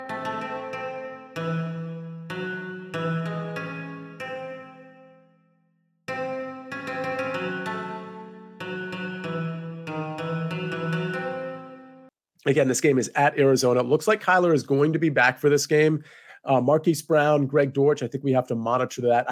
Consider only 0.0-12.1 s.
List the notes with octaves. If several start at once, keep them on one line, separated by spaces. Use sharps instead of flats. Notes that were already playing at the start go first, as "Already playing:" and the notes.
Already playing: C4
A3
A3
C4
C4
E3
F#3
E3
G#3
C#4
C4
C4
C#4
C4
C4
C#4
F#3
A3
F#3
F#3
E3
D#3
E3
F#3
E3
F#3
C4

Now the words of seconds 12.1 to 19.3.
Again, this game is at Arizona. It looks like Kyler is going to be back for this game. Uh, Marquise Brown, Greg Dortch, I think we have to monitor that.